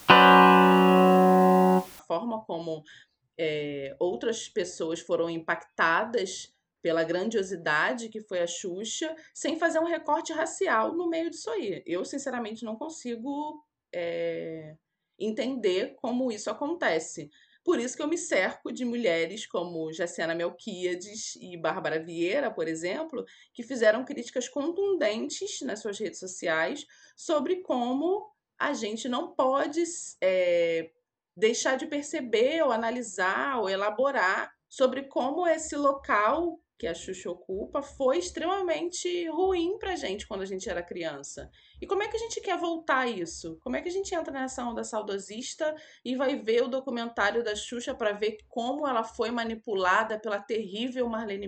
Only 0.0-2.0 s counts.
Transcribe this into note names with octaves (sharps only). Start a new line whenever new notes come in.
F#3 C#4 B4 C5 D5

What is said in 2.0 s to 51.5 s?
forma como é, outras pessoas foram impactadas pela grandiosidade que foi a Xuxa, sem fazer um recorte racial no meio disso aí. Eu, sinceramente, não consigo é, entender como isso acontece. Por isso que eu me cerco de mulheres como Jaciana Melquiades e Bárbara Vieira, por exemplo, que fizeram críticas contundentes nas suas redes sociais sobre como a gente não pode é, deixar de perceber ou analisar ou elaborar sobre como esse local que a Xuxa ocupa foi extremamente ruim pra gente quando a gente era criança. E como é que a gente quer voltar isso? Como é que a gente entra nessa onda saudosista e vai ver o documentário da Xuxa para ver como ela foi manipulada pela terrível Marlene